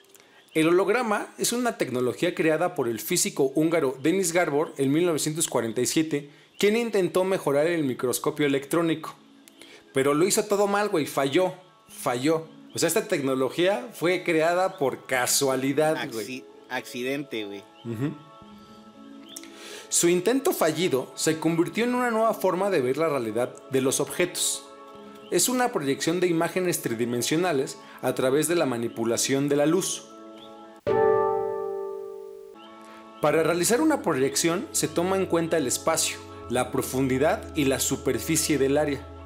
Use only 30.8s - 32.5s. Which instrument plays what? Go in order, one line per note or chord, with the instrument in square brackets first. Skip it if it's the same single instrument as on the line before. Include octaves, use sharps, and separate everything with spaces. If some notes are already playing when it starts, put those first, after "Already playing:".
[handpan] G4 A4 D5